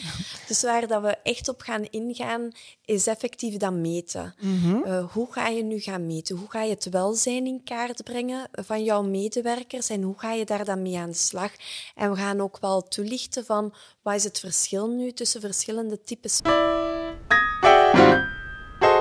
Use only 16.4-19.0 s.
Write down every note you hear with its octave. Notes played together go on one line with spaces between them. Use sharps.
E4 D5
D#6 G#6 A#6
F#4 G#4 D5 E5 F#5 G5
G#2 D#3 G3 C4 F4 F#4
G6
F#4 G#4 A4 C5 D#5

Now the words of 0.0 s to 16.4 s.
Ja, dus waar dat we echt op gaan ingaan, is effectief dat meten. Mhm. Eh, hoe ga je nu gaan meten? Hoe ga je het welzijn in kaart brengen van jouw medewerkers en hoe ga je daar dan mee aan de slag? En we gaan ook wel toelichten van wat is het verschil nu tussen verschillende types